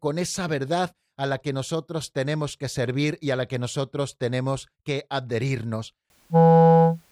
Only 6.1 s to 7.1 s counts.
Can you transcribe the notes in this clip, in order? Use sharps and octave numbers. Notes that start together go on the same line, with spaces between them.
E3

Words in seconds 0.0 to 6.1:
con esa verdad a la que nosotros tenemos que servir y a la que nosotros tenemos que adherirnos.